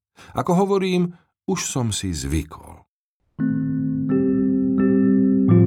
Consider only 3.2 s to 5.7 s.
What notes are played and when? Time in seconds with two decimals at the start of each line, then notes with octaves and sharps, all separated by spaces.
3.39 D#3 A3 C4
4.09 G3 C4 G4
4.78 G3 C4 G4
5.48 A2 F3 C4 F4